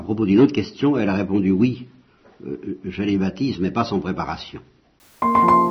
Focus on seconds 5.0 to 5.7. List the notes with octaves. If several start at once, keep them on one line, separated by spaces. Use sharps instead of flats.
A#3 C6
C6
F3
C6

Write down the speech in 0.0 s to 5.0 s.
propos d'une autre question, elle a répondu oui, euh, je les baptise, mais pas sans préparation.